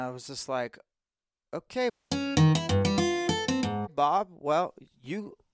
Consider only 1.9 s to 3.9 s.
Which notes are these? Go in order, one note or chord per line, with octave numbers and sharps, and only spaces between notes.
C#4
D#3
E4
G2
G3
F4
A4
C4
G#2